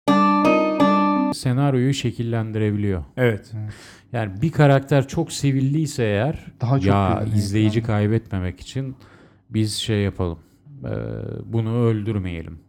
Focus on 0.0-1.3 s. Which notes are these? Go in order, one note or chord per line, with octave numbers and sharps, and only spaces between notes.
G3 D4
C4 D#4 F4 A#4 D5
G3 D4
C4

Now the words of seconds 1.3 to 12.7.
senaryoyu şekillendirebiliyor. evet. Yani bir karakter çok sevildiyse eğer Daha çok ya izleyici yani. kaybetmemek için biz şey yapalım. E, bunu öldürmeyelim.